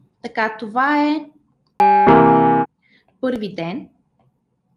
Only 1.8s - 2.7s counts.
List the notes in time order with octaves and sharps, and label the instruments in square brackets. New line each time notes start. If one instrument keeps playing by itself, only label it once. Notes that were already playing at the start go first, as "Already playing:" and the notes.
Already playing: [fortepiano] G3 [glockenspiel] G#5
[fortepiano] C3 E3 A#3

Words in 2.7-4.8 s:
първи ден,